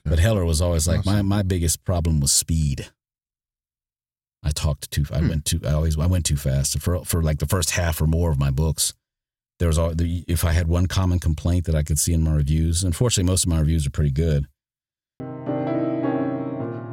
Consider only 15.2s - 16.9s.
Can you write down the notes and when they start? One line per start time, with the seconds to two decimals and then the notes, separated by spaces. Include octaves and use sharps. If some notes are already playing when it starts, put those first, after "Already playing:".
Already playing: C3 D#3 D#4
15.46 C3 D#3 D4
15.67 E4
15.74 D#4
16.03 C3 D#3 C#4
16.60 A#2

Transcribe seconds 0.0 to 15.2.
but Heller was always like my my biggest problem was speed. I talked too. I Hmm. went too. I always I went too fast for for like the first half or more of my books. There was all the, if I had one common complaint that I could see in my reviews. Unfortunately, most of my reviews are pretty good.